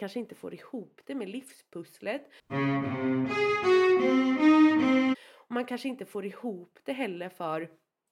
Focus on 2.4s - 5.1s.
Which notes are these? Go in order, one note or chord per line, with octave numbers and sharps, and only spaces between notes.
C#3
C3
G#4
F#4
C4
D#4
C4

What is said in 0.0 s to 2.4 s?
kanske inte får ihop det med livspusslet.